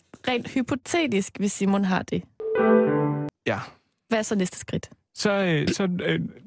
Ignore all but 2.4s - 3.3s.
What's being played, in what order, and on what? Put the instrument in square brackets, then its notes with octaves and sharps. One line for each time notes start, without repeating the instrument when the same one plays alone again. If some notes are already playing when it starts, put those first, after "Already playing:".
Already playing: [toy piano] A4
[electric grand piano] A3 G4 B4
D3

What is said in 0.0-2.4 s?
rent hypotetisk, hvis Simon har det,